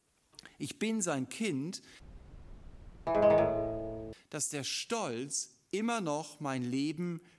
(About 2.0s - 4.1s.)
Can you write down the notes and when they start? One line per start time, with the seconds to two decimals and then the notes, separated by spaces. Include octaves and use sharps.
3.07 E3
3.15 G#2
3.22 G#3
3.30 D#3
3.38 A2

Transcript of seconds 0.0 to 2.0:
ich bin sein Kind,